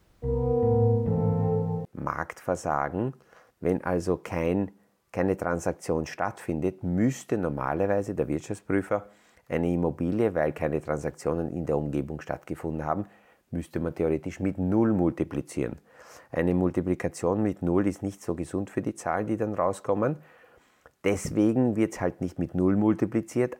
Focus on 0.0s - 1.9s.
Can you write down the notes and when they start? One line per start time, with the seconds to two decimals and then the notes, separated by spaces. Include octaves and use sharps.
0.23 C2 B3 A#4
0.63 A2
1.06 G#2 E3 A#3 C4 A4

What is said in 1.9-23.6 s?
Marktversagen. Wenn also kein, keine Transaktion stattfindet, müsste normalerweise der Wirtschaftsprüfer eine Immobilie, weil keine Transaktionen in der Umgebung stattgefunden haben, müsste man theoretisch mit Null multiplizieren. Eine Multiplikation mit Null ist nicht so gesund für die Zahlen, die dann rauskommen. Deswegen wird es halt nicht mit Null multipliziert,